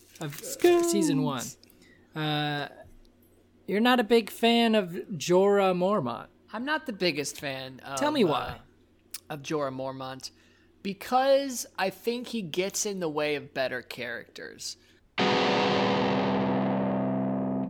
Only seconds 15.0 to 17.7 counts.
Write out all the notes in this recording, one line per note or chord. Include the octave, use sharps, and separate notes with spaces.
G3 C4 F#4 G#4 B4 F#5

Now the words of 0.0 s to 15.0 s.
of season one. Uh, you're not a big fan of Jorah Mormont. I'm not the biggest fan of Tell me uh, why. of Jorah Mormont because I think he gets in the way of better characters.